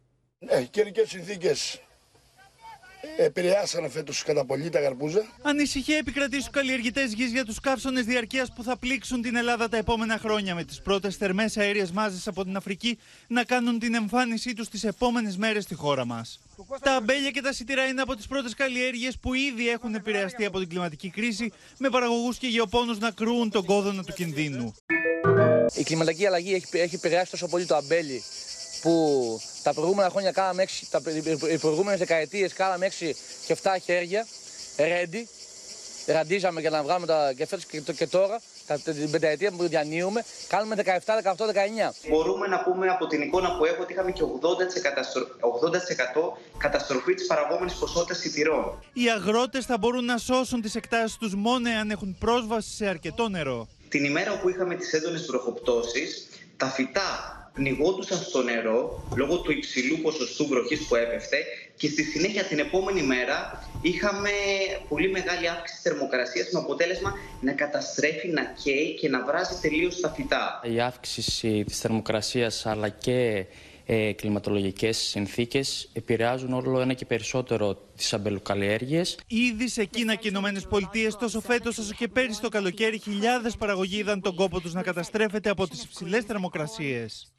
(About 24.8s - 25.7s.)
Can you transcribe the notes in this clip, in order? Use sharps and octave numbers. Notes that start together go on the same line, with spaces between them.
E4 A6 C#7 D#7
B4
A#2 E3 G4 D6 F#6
G#3 B3 D#5 D6 G6
D5